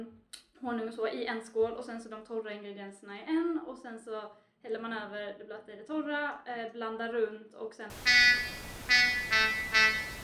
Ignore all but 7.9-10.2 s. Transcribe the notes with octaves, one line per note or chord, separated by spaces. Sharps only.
B3
B3
A3
A3